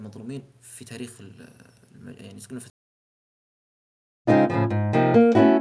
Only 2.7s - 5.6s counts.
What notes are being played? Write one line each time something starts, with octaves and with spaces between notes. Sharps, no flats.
C#3 G#3 C4 D#4 F4
A2 C#3 F3
G#2
C3 F3 A#3 D#4
A#3
A3 B3 C#4 E4 F#4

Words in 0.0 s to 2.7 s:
المظلومين في تاريخ يعني تقول في